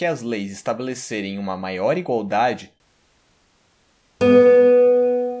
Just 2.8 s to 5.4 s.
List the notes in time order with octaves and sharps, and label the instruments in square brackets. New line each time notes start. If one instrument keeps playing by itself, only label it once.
[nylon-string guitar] B3